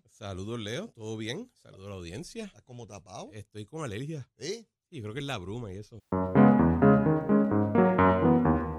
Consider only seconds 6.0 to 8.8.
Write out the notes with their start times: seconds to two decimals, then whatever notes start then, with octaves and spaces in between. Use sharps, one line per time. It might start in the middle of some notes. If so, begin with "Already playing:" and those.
6.12 F#2
6.35 C#3 G#3 B3
6.59 E2
6.82 C#3 G#3
7.06 D#3
7.29 G#3 C#4
7.51 G#2
7.75 F#3 A#3
7.98 F#2
8.22 E3 B3
8.45 D#2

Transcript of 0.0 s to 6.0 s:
Saludos, Leo. ¿Todo bien? Saludos a la audiencia. ¿Estás como tapado? Estoy con alergia. ¿Sí? Sí, creo que es la bruma y eso.